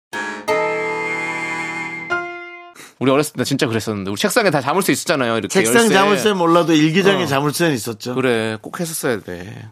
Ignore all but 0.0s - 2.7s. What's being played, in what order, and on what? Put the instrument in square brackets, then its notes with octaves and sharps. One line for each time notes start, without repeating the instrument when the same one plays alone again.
[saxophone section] D2 G#2 [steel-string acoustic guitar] D#4 [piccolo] G#6
[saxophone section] G2 B2 E3 [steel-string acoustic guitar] A4 A5 A#5 [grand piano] D#5 [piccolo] C7
[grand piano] F4 F6